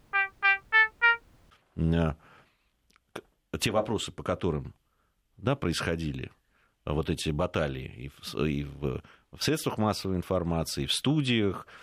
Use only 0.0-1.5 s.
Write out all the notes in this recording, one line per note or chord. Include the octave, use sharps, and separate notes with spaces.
G4
G4
A4
A#4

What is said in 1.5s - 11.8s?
э, те вопросы, по которым да, происходили вот эти баталии и в, и в в средствах массовой информации, в студиях